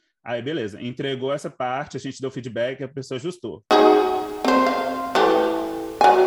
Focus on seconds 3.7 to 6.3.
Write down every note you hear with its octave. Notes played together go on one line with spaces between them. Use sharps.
D#4 F#4 G#4
C4 C5
F5
E3 A3 G4
F#3 G#5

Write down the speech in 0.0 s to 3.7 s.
Aí, beleza, entregou essa parte, a gente deu feedback, a pessoa ajustou.